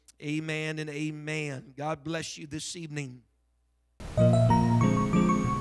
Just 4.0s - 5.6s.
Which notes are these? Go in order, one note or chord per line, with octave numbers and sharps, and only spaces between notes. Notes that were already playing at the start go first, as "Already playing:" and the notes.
A#2 F3 A#3 D#5
E5
A#2 F3 A#3 A#5
D3 F3 G#3 C4 C#6
C#6
D3 F3 G#3 C4 D6
C#6
B2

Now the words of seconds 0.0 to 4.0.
Amen and amen. God bless you this evening.